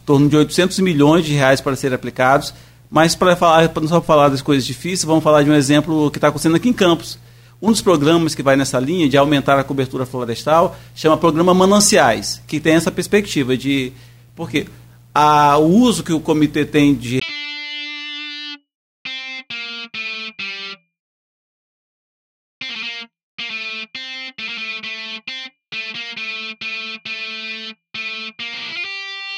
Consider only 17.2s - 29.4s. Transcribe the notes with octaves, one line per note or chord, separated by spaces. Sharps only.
E4
D4
C4
A#3
A3
G3
C4
A#3
A3
A#3
A#3
A3
C4
A3
A#3
A3
A3
C4
A3
A#3
A3
A3
A3
A3
A#3
C4
D4
E4
F4
G4